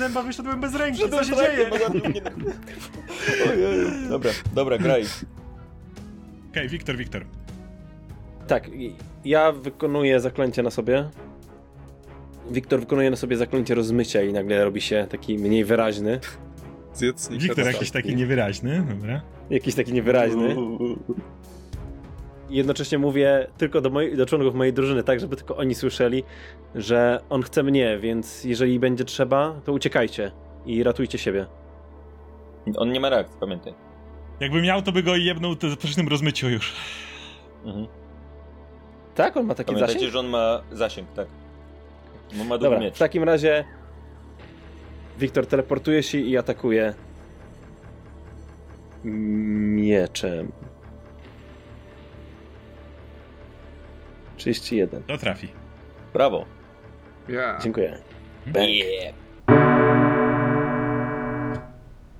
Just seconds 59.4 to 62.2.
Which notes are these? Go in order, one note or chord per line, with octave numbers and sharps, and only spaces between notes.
B2 D3